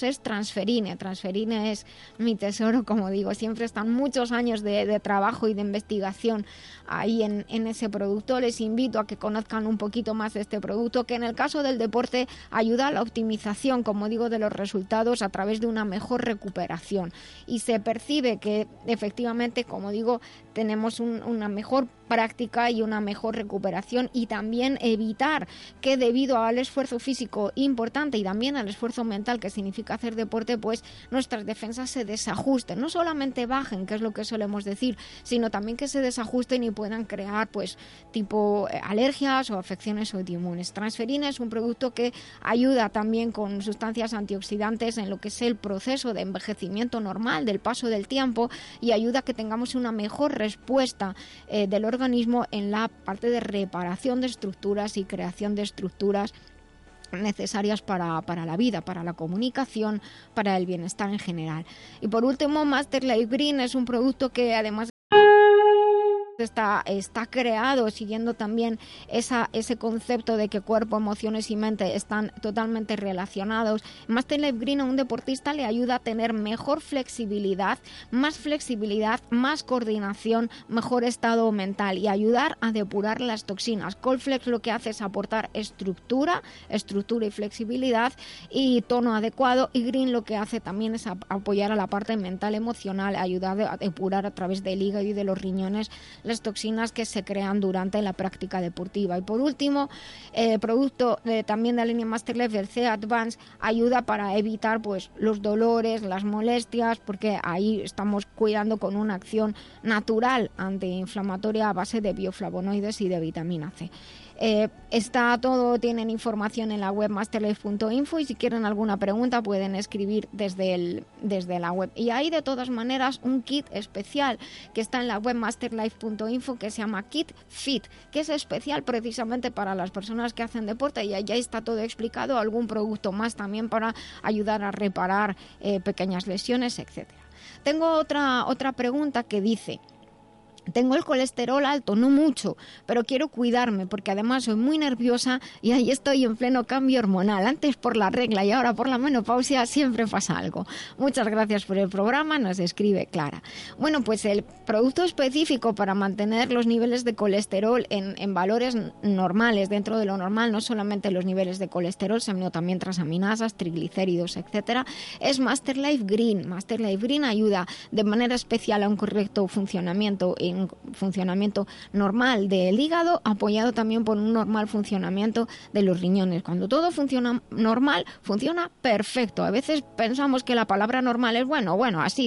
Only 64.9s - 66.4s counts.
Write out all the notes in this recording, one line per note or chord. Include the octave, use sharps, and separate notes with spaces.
G#4